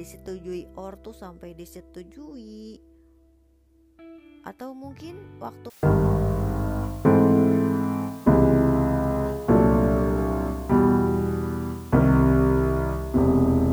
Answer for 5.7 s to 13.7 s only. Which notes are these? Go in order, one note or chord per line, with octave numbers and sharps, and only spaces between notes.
G#1 G2 D#3
G#2 E3 A3 C4
C#2 C3 E3 G#3
C2 A#2 F#3 A3 D4
E2 B2 G3
C2 C3 D#3
E1 E2 C3